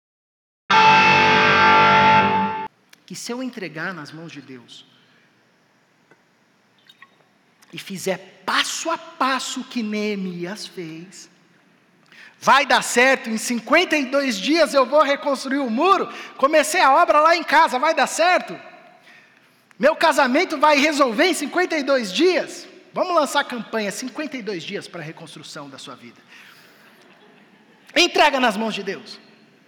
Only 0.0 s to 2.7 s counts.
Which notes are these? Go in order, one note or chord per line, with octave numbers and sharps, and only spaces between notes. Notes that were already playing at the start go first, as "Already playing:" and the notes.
G3 A4